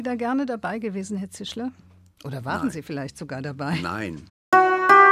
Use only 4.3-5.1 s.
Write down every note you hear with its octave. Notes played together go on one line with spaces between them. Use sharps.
F#4
G4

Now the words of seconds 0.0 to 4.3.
da gerne dabei gewesen, Herr Zischler? Oder waren nein. Sie vielleicht sogar dabei? Nein,